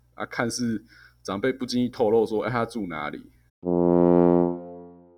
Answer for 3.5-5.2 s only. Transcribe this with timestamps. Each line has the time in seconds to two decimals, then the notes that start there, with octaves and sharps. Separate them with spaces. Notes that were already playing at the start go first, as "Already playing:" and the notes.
3.65 F2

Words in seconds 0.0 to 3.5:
啊，看是长辈不经意透露说，哎，他住哪里？